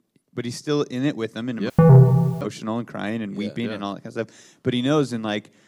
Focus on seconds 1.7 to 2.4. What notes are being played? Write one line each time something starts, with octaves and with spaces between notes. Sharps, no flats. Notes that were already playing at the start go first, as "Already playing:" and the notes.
E3
C3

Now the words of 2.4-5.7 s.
emotional and crying and weeping yeah. and all that kind of stuff. But he knows in like